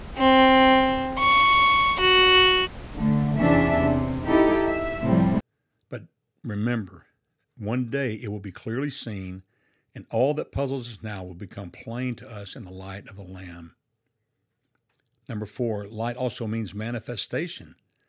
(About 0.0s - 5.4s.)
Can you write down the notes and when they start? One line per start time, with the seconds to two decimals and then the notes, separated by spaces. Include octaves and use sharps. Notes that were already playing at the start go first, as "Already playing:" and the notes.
0.18 C4
1.19 C#6
2.00 F#4
2.96 D3 A3
3.38 E2 C3 C#4 D4 E5
3.79 C3
4.27 D#4 E4 G4 A4
4.66 E5
5.03 A2 C3 F3 G3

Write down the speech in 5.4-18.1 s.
But remember, one day it will be clearly seen, and all that puzzles us now will become plain to us in the light of the Lamb. Number four, light also means manifestation.